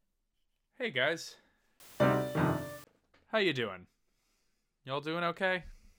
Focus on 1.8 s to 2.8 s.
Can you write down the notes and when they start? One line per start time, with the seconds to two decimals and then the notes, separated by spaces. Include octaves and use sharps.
2.00 D2 C3 G3 C4 D#4 D5
2.35 G1 F2 C3 D#3